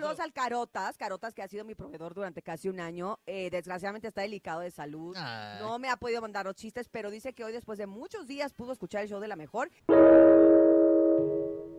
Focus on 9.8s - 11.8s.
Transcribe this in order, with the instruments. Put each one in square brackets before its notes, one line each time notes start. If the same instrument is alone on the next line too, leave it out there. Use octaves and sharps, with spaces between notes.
[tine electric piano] E4 G#4 A#4 C#5 D#5